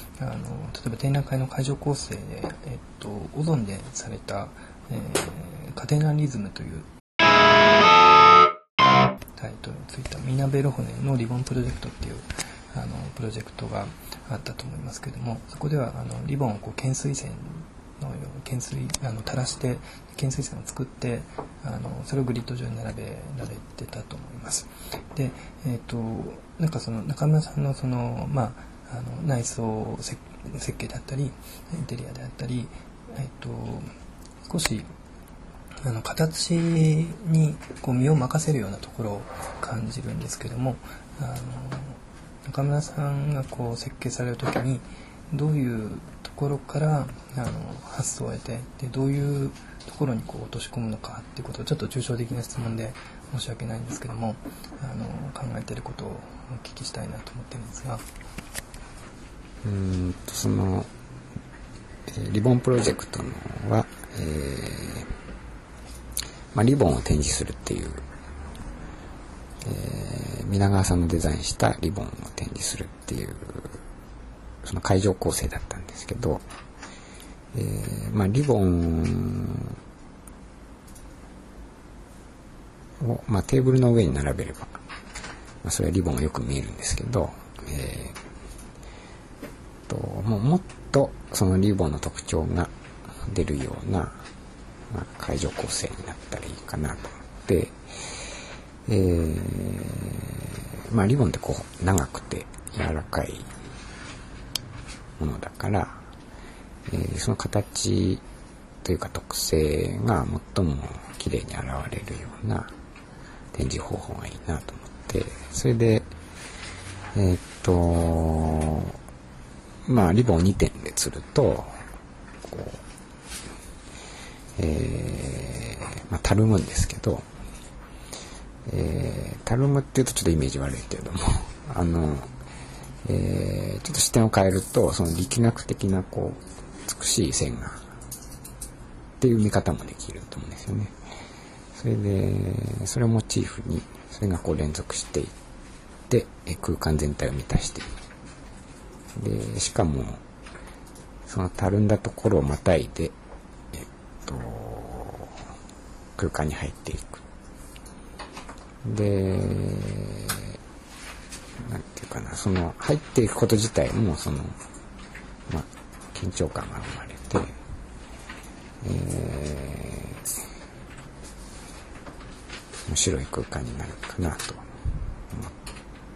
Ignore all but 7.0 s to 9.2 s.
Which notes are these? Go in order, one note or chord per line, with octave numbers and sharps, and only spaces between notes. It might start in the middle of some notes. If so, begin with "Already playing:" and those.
G#3 E4
A4 D#5
C2 C6